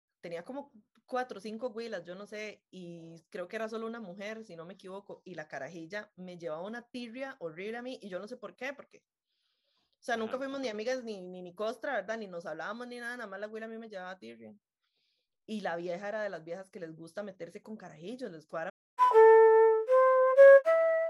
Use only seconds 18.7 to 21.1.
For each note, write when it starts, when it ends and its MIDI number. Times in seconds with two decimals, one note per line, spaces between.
18.99 19.12 83
19.12 19.77 69
19.88 20.32 72
20.36 20.56 73
20.65 21.04 76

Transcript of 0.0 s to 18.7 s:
tenía como cuatro o cinco huilas, yo no sé, y creo que era solo una mujer, si no me equivoco, y la carajilla me llevaba una tirria horrible a mí, y yo no sé por qué, porque, o sea, nunca fuimos ni amigas ni, ni, ni costra, ¿verdad? Ni nos hablábamos ni nada, nada más la huila a mí me llevaba tirria. Y la vieja era de las viejas que les gusta meterse con carajillos, les cuadra